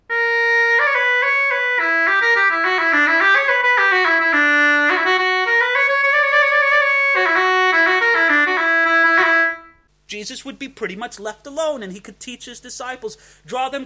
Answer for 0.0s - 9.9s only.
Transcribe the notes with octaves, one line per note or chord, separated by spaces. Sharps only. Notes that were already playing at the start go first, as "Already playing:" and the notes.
A#4
D5
C#5
B4
C#5
B4
E4
G4
A#4
G4
E4
F#4
E4
D4
E4
G4
C#5
B4
B4
G4
F#4
E4
E4
D4
F#4
E4
F#4
F#4
A#4
B4
C#5
C#5
C#5
D5
C#5
D5
C#5
D5
C#5
D5
C#5
F#4
E4
F#4
E4
F#4
A#4
E4
D4
F#4
E4
E4
E4
F#4
E4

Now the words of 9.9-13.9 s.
Jesus would be pretty much left alone and he could teach his disciples, draw them